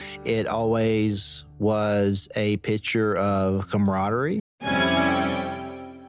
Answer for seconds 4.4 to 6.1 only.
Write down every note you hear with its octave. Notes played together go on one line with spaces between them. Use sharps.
F2 C3 G3 C#4 E4 G#5
G5